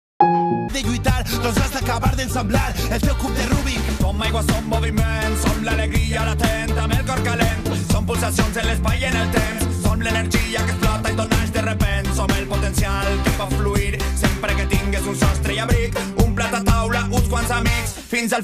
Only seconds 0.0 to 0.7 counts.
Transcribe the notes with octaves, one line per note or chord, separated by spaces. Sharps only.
F3 G#5
A#2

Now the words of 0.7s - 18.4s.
de lluitar, doncs has d'acabar d'ensamblar el teu cub de Rubik. Som aigua, som moviment, som l'alegria latent amb el cor calent. Som pulsacions en l'espai i en el temps, som l'energia que explota i tot naix de repent. Som el potencial que pot fluir sempre que tingues un sostre i abric, un plat a taula, uns quants amics, fins al